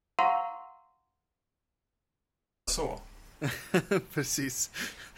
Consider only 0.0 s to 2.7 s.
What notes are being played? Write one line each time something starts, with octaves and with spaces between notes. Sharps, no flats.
F5 F#5 A#5 C6 C#6 E6